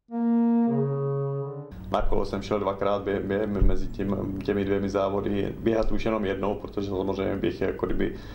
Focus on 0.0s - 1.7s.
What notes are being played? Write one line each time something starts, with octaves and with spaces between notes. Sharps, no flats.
A#3
C#3
D3